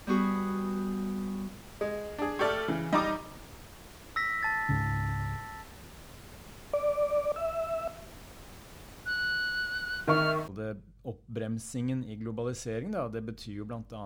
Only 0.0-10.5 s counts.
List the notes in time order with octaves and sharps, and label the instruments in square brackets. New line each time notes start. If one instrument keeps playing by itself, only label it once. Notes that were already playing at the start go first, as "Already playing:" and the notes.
[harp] G3 B3 F#4 G#4
[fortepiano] G#3
D4 G#4
[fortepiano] A3 D5 C#6 [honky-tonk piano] G4 A4 F6
[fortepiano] C#3 [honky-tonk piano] E3
[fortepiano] G3 D#4 G4 [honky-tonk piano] D#5 A#5 D6
[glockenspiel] E6 A#6 B6
A5 A6
[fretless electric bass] C#2 G#2 C#3
[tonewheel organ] D5
E5
[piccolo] F#6
[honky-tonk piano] D#3 E5 C#6 [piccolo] F6